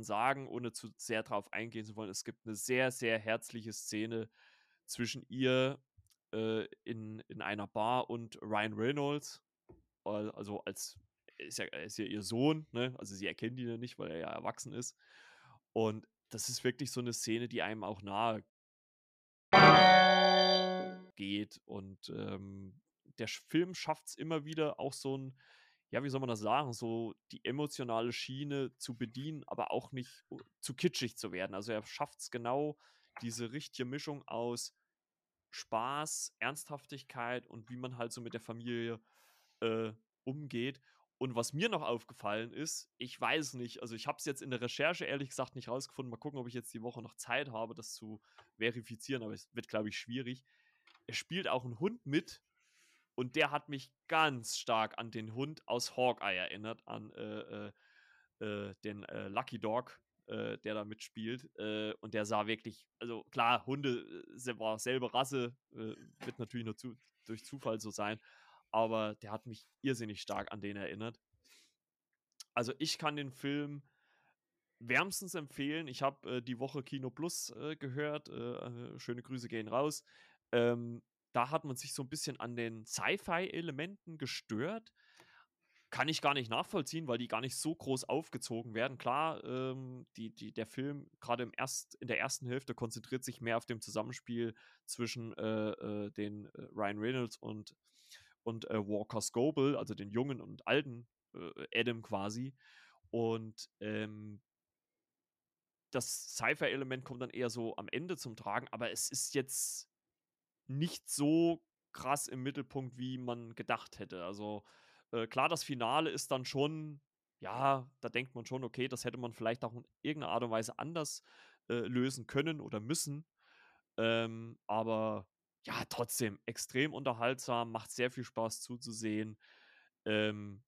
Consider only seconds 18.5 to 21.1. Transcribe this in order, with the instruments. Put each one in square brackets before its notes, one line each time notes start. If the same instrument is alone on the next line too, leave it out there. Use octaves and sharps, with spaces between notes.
[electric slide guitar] D#3 G3 A3 [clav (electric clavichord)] F#4 B4 C#5 [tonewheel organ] D5 G5
[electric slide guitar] F#3